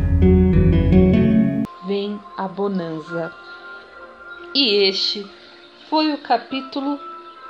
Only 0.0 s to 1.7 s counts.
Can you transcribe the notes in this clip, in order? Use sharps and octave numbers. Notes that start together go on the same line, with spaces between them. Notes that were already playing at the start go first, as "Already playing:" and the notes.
Already playing: F#1 E2 C#3
F#3
F#1 E2 C#3 E3
E3
F#3
C#3 A3